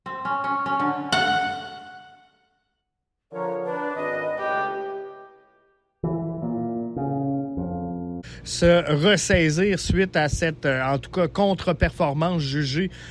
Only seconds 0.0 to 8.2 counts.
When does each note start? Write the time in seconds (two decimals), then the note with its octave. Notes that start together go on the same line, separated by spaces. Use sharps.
0.06 C4
0.25 C#4
0.44 C#4
0.66 C#4
0.79 D3
1.12 F#5
3.31 D3 F3 A#4 C#5
3.64 D4 B4
3.95 G#1 D#5
4.38 C#2 A2 G4
6.04 E3
6.42 A#2
6.97 C#3
7.57 F2